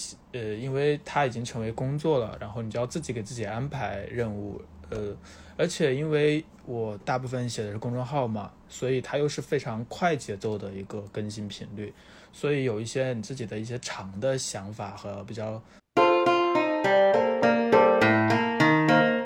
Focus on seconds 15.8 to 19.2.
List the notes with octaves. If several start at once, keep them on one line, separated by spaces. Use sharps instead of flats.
F4 A4 C5
F4
D#4
G3
A#3 A4 C5
A#3 A#4 D5
G3 A4 C5
A2
A#3
D#3
A#3 C5 D#5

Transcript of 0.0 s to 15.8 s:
呃，因为它已经成为工作了，然后你就要自己给自己安排任务，呃，而且因为我大部分写的是公众号嘛，所以它又是非常快节奏的一个更新频率。所以有一些你自己的一些长的想法和比较